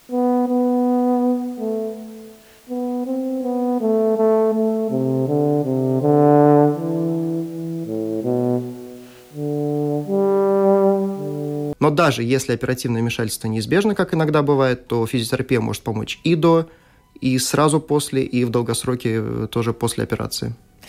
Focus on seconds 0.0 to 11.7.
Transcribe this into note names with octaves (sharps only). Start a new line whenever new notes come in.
B3
B3
A3
B3
C4
B3
A3
A3
A3
C3
D3
C3
D3
E3
E3
A2
B2
D3
G3
D3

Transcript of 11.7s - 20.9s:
Но даже если оперативное вмешательство неизбежно, как иногда бывает, то физиотерапия может помочь и до, и сразу после, и в долгосроке тоже после операции.